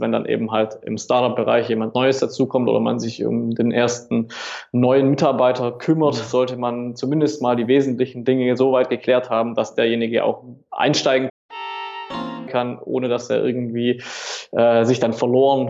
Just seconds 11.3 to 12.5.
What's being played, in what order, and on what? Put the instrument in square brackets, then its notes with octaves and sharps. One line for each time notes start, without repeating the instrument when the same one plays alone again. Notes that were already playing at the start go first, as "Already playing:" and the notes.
[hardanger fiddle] G4 A4 [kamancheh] A#5
[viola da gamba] E3 A#3 C4 [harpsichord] C#4 F4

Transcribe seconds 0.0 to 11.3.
wenn dann eben halt im Startup-Bereich jemand Neues dazukommt oder man sich um den ersten neuen Mitarbeiter kümmert, sollte man zumindest mal die wesentlichen Dinge so weit geklärt haben, dass derjenige auch einsteigen